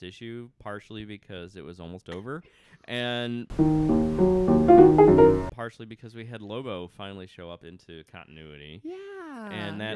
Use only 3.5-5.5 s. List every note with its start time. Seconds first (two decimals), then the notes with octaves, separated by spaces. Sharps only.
3.59 D#3
3.89 D#2
4.19 F#3
4.48 D#2
4.68 F4
4.78 D#3 F#4
4.98 G#4
5.08 F#2
5.18 A#4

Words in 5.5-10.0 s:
partially because we had Lobo finally show up into continuity. yeah. and that